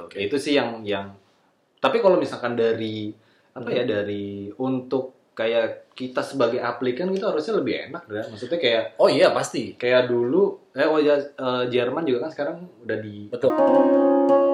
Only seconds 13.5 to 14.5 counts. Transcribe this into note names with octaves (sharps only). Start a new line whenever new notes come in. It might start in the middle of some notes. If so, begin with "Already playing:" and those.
Already playing: D#4 F4
C#4
C4
C#4
C#4
C#4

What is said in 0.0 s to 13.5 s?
Oke. itu sih yang yang tapi kalau misalkan dari apa ya dari untuk kayak kita sebagai aplikan itu harusnya lebih enak ya maksudnya kayak Oh iya pasti. kayak dulu eh oh ya eh, Jerman juga kan sekarang udah di Betul.